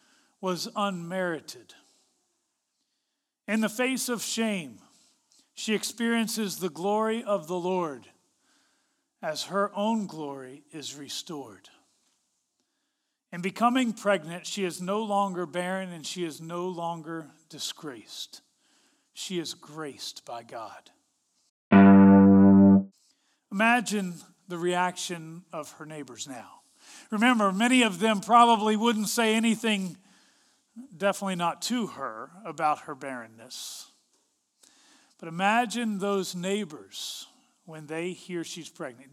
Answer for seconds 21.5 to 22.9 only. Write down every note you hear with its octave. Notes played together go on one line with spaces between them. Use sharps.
G2